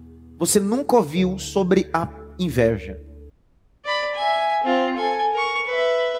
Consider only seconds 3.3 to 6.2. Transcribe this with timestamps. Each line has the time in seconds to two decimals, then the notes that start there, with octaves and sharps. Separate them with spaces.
3.85 D5 B5
4.15 E5 G#5
4.63 C4 F4
4.97 A4 G#5
5.33 A#4 C#6
5.66 B4 E5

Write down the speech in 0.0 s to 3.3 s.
você nunca ouviu sobre a inveja.